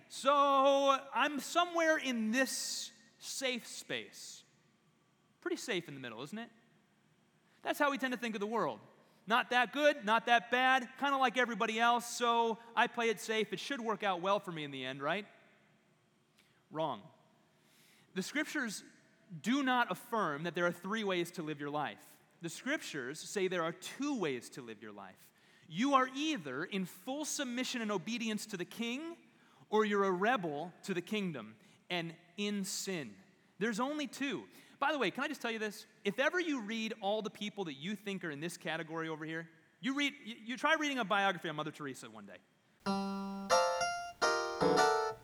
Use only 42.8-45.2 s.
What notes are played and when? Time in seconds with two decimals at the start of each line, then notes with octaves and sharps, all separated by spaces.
42.86 G3
43.50 C5 D5 E5 F5 A5 A#5
43.81 F5
44.22 F4 G4 A#4 D#5 G5
44.61 F#2 D3 E3
44.77 A4 A#4 D5 E5 F#5 A5